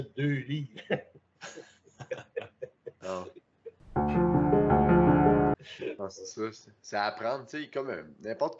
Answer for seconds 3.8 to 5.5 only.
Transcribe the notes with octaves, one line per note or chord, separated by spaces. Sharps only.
D2
F3
D3
G#3
D2
F3
D3
G#3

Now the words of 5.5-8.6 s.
c'est ça. C'est à apprendre, tu sais, comme euh, n'importe